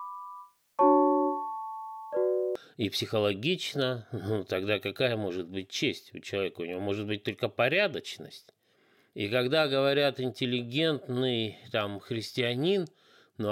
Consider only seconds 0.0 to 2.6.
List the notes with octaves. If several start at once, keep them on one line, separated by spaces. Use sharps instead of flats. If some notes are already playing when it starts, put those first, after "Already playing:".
Already playing: B5 D6
D4 F#4 C#5 A5 C#6
F#4 B4 D5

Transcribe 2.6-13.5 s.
и психологично, ну, тогда какая может быть честь у человека? У него может быть только порядочность. И когда говорят интеллигентный там христианин– но